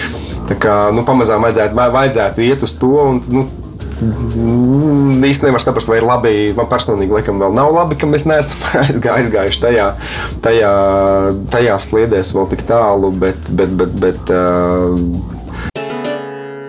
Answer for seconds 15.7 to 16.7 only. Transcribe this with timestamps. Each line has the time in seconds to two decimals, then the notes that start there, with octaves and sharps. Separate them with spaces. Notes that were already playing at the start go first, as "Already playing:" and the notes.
15.76 C#3 A3 A4
15.90 B3 B4
16.04 C#3 D4 D5